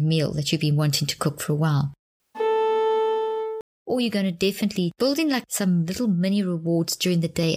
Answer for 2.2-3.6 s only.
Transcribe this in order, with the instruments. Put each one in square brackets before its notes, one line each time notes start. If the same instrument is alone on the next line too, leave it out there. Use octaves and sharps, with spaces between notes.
[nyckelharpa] A4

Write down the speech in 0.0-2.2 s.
meal that you've been wanting to cook for a while